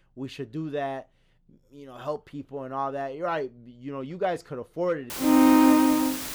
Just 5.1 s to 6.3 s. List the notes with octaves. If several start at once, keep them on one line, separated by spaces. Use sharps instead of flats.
C4 D#4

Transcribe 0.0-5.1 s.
we should do that you know help people and all that. You're right. You know you guys could afford it.